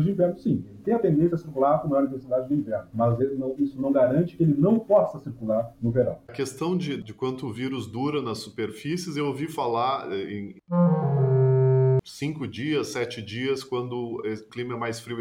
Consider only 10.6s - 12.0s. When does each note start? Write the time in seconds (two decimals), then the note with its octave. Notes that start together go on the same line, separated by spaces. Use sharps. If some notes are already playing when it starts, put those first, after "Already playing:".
10.70 F3
10.87 D#3
11.03 C#3
11.18 C3